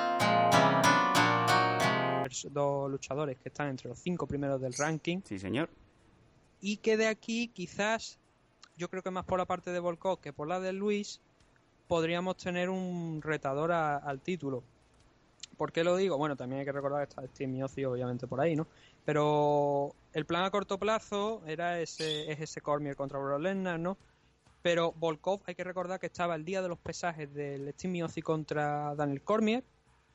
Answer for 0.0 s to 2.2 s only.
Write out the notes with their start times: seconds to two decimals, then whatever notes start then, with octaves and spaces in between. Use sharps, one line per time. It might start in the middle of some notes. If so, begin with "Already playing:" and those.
Already playing: A#3 C4 D#4 F4
0.20 A#2 F3 G#3
0.52 C3 E3 G3 A#3 C#4
0.84 F#3 B3 D4 F4
1.15 A#2 F3 A#3 D4 F#4
1.48 F#3 A#3 D#4 F#4
1.80 C3 F3 G#3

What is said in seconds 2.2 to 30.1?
dos luchadores que están entre los cinco primeros del ranking Sí, señor. y que de aquí quizás, yo creo que más por la parte de Volkov que por la de Luis, podríamos tener un retador a- al título. ¿Por qué lo digo? Bueno, también hay que recordar que está Steve Miocic obviamente por ahí, ¿no? Pero el plan a corto plazo era ese, es ese Cormier contra Brock Lesnar, ¿no? Pero Volkov hay que recordar que estaba el día de los pesajes del Steve Miocic contra Daniel Cormier